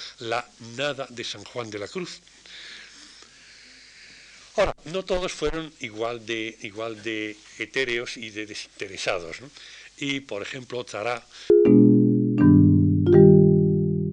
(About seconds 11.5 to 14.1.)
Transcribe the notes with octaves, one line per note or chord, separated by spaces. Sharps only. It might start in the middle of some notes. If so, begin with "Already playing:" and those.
Already playing: F4 G#4
B2 G#3 B3 D4
G2 D#3 G3 B3 D4
F4
D#3 G3 G4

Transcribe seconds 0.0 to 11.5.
la nada de San Juan de la Cruz. Ahora, no todos fueron igual de, igual de etéreos y de desinteresados. Y, por ejemplo, Zara,